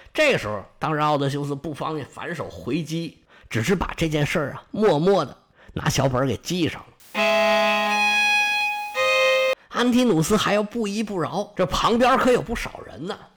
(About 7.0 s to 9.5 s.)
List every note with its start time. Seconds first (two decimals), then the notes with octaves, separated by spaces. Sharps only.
7.15 G#3 E5
7.88 G#5
8.95 C5 D#5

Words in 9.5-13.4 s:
安提努斯还要不依不饶，这旁边可有不少人呢。